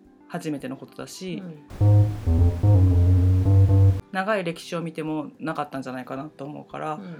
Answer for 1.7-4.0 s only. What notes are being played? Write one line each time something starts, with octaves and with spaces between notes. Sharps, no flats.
G#2
E2
F2
G#2
F#2
F2
F#2
F2
F#2
G2
G2